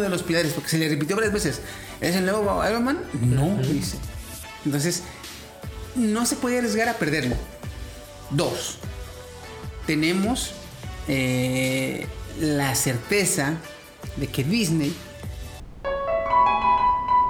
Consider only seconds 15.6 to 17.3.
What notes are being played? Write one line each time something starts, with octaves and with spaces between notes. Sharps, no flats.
C#5
E5
C#6
B5
G#5
B5
B5
B5